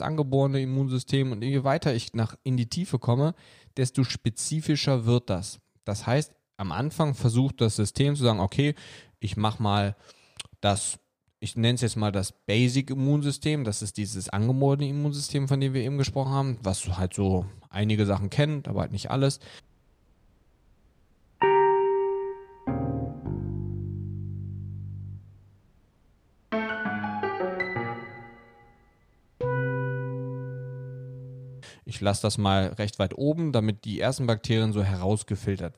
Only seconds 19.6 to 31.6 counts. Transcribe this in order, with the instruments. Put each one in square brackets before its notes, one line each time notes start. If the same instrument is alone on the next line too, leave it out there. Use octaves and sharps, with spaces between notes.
[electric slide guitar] G4 A#5
[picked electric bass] D#2 A#2 C#3 C4
G1
[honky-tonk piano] A3
F#6
G#2
G#5
G4
F#3
B6
A#2
[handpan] C3 B4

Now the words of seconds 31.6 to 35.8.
Ich lasse das mal recht weit oben, damit die ersten Bakterien so herausgefiltert